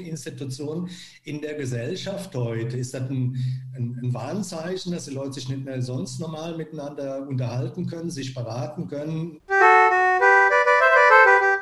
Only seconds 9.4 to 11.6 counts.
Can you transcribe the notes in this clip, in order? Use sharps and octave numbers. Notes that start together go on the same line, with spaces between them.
G4
F#4 A4
F#4
G4 B4
B4 D5
B4 D5
C5 E5
C5
B4 D5
A4 C5
G4 B4
G4